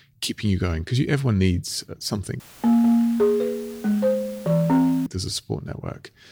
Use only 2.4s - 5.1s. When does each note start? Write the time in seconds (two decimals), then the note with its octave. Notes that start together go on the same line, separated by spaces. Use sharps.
2.64 A#3
2.85 A#3
3.20 G#4
3.40 B4
3.84 G#3
4.02 C5
4.46 E3
4.70 C4